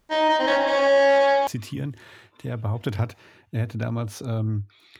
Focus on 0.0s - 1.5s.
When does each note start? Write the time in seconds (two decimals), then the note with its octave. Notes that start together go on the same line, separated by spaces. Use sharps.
0.11 D#4
0.29 D#4
0.39 C4
0.47 C#4
0.66 C#4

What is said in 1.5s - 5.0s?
zitieren, der behauptet hat, er hätte damals ähm,